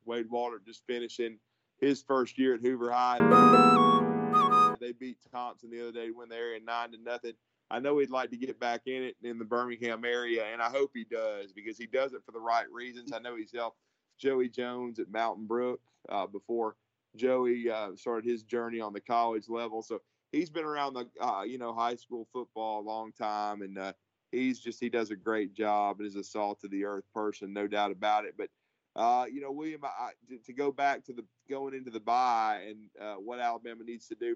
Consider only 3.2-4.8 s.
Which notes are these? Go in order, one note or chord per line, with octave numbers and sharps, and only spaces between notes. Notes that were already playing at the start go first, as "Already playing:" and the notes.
Already playing: E3 G3 G#3 A#3
B3 D#6
A#3
B3 E6
C#6
D#6
C#6
D#6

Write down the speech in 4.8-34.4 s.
They beat Thompson the other day to win the area nine to nothing. I know he'd like to get back in it in the Birmingham area, and I hope he does because he does it for the right reasons. I know he's helped Joey Jones at Mountain Brook uh, before Joey uh, started his journey on the college level. So he's been around the uh, you know high school football a long time, and uh, he's just he does a great job and is a salt of the earth person, no doubt about it. But uh, you know, William, I, to, to, go back to the going into the bye and uh, what Alabama needs to do.